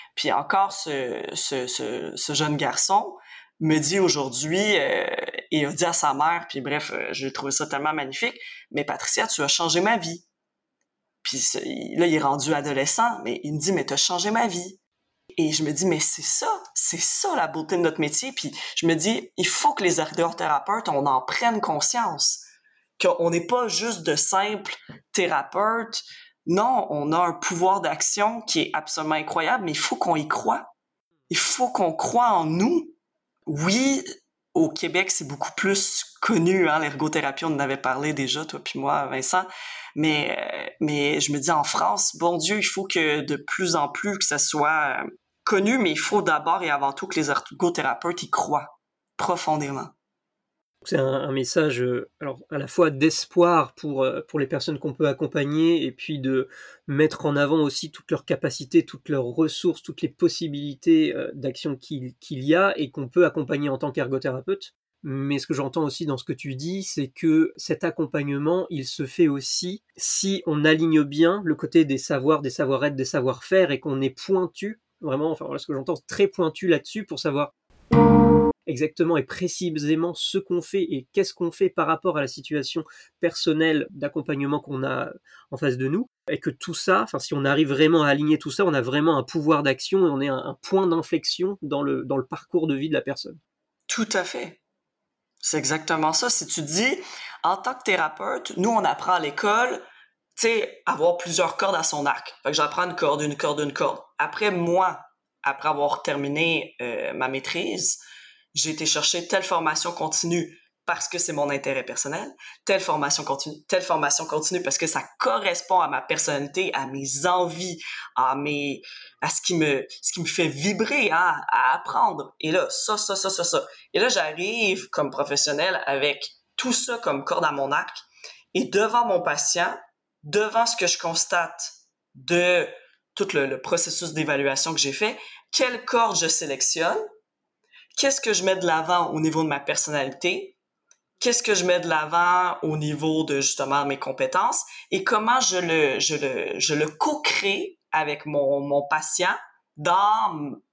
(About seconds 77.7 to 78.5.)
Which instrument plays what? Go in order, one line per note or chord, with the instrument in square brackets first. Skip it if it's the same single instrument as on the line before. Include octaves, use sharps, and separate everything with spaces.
[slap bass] C#2 [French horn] A#3 [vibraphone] D4 A#5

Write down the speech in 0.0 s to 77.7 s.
Puis encore, ce, jeune garçon, me dit aujourd'hui euh, et a dit à sa mère, puis bref, euh, j'ai trouvé ça tellement magnifique, mais Patricia, tu as changé ma vie. Puis là, il est rendu adolescent, mais il me dit, mais tu as changé ma vie. Et je me dis, mais c'est ça, c'est ça la beauté de notre métier. Puis je me dis, il faut que les ergothérapeutes, on en prenne conscience. Qu'on n'est pas juste de simples thérapeutes. Non, on a un pouvoir d'action qui est absolument incroyable, mais il faut qu'on y croit. Il faut qu'on croit en nous oui, au Québec, c'est beaucoup plus connu, hein, l'ergothérapie, on en avait parlé déjà, toi puis moi, Vincent. Mais, euh, mais je me dis, en France, bon Dieu, il faut que de plus en plus que ça soit euh, connu, mais il faut d'abord et avant tout que les ergothérapeutes y croient profondément. C'est un, message euh, alors à la fois d'espoir pour, euh, pour les personnes qu'on peut accompagner et puis de mettre en avant aussi toutes leurs capacités, toutes leurs ressources, toutes les possibilités euh, d'action qu'il y a et qu'on peut accompagner en tant qu'ergothérapeute. Mais ce que j'entends aussi dans ce que tu dis, c'est que cet accompagnement, il se fait aussi si on aligne bien le côté des savoirs, des savoir-être, des savoir-faire et qu'on est pointu, vraiment, enfin voilà ce que j'entends, très pointu là-dessus pour savoir